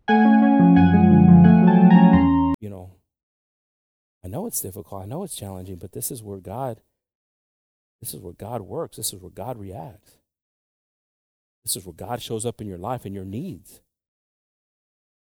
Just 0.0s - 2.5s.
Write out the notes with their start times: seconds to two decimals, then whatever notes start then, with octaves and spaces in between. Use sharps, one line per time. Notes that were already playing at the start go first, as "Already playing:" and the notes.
0.08 A3 F#5 G#5
0.25 C#4
0.42 C#4
0.59 F3
0.76 F#2 F#5 G#5
0.93 G#3
1.11 D3
1.28 F3
1.44 A3 F#5 G#5
1.62 F#3
1.67 G5 A5
1.78 F#3
1.90 G#5 A#5
1.96 C#4
2.13 E2 A#5 C6